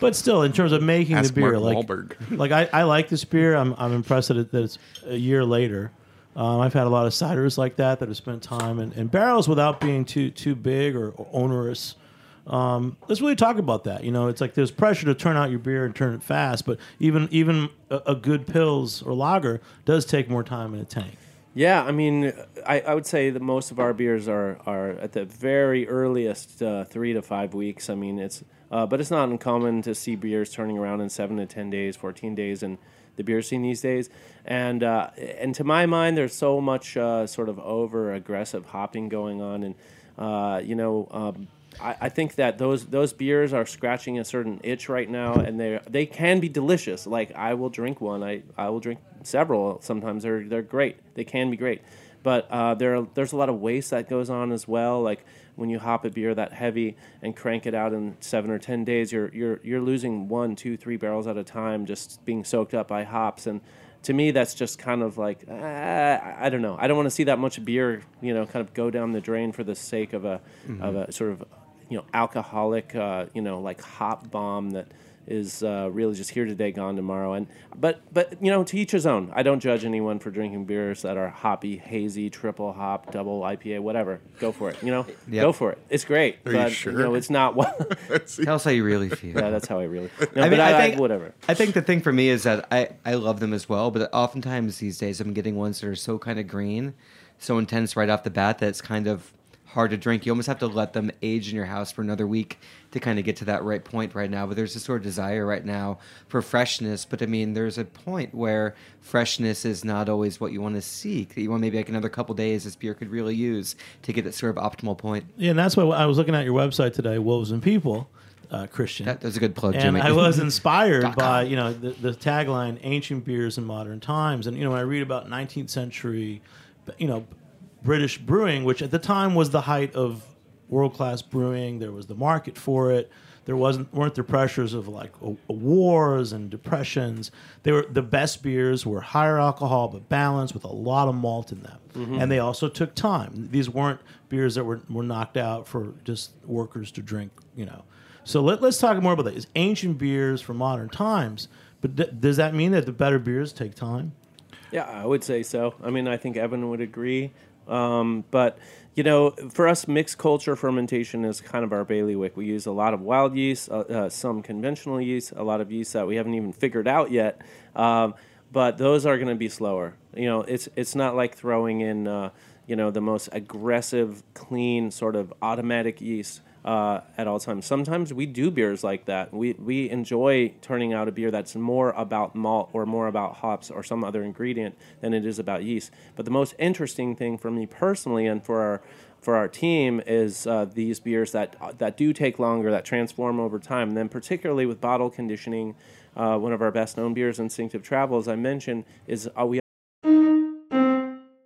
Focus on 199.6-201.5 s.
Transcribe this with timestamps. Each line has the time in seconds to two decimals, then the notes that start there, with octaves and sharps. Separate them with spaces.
200.04 D#4
200.71 C4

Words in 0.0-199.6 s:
But still, in terms of making Ask the beer, Mark like Wahlberg. like I, I like this beer. I'm I'm impressed that, it, that it's a year later. Um, I've had a lot of ciders like that that have spent time in, and barrels without being too too big or onerous. Um, let's really talk about that. You know, it's like there's pressure to turn out your beer and turn it fast, but even even a, a good pils or lager does take more time in a tank. Yeah, I mean, I, I would say that most of our beers are, are at the very earliest uh, three to five weeks. I mean, it's uh, but it's not uncommon to see beers turning around in seven to ten days, fourteen days, in the beer scene these days. And uh, and to my mind, there's so much uh, sort of over aggressive hopping going on, and uh, you know. I, I think that those those beers are scratching a certain itch right now, and they they can be delicious. Like I will drink one. I, I will drink several. Sometimes they're they're great. They can be great, but uh, there are, there's a lot of waste that goes on as well. Like when you hop a beer that heavy and crank it out in seven or ten days, you're you're you're losing one, two, three barrels at a time, just being soaked up by hops and. To me, that's just kind of like uh, I don't know. I don't want to see that much beer, you know, kind of go down the drain for the sake of a of a sort of you know alcoholic uh, you know like hop bomb that is uh, really just here today gone tomorrow. And but but you know to each his own. I don't judge anyone for drinking beers that are hoppy hazy triple hop double ipa whatever. Go for it you know? Yep. go for it. It's great Are you but sure? know it's not what Tell us how you really feel. yeah that's how i really no, I mean, but I, I I think whatever. I think the thing for me is that I, I love them as well, but oftentimes these days I'm getting ones that are so kind of green, so intense right off the bat that it's kind of hard to drink. You almost have to let them age in your house for another week to kind of get to that right point right now. But there's this sort of desire right now for freshness. But I mean, there's a point where freshness is not always what you want to seek. That you want maybe like another couple days this beer could really use to get that sort of optimal point. Yeah, and that's why I was looking at your website today, Wolves and People, uh, Christian. That, that's a good plug, and Jimmy. I was inspired by you know the, the tagline "Ancient beers in modern times," and you know when I read about 19th century, you know, British brewing, which at the time was the height of world class brewing. There was the market for it. There wasn't weren't the pressures of like a, a wars and depressions. They were the best beers were higher alcohol but balanced with a lot of malt in them, mm-hmm. and they also took time. These weren't beers that were were knocked out for just workers to drink. You know, so let, let's talk more about that. It's ancient beers for modern times, but d- does that mean that the better beers take time? Yeah, I would say so. I mean, I think Evan would agree. Um, but you know, for us, mixed culture fermentation is kind of our bailiwick. We use a lot of wild yeast, uh, uh, some conventional yeast, a lot of yeast that we haven't even figured out yet. Um, but those are going to be slower. You know, it's it's not like throwing in uh, you know the most aggressive, clean sort of automatic yeast uh, at all times. Sometimes we do beers like that. We we enjoy turning out a beer that's more about malt or more about hops or some other ingredient than it is about yeast. But the most interesting thing for me personally and for our for our team is uh, these beers that that do take longer, that transform over time. And then particularly with bottle conditioning, uh, one of our best known beers, Instinctive Travel, as I mentioned, is uh, we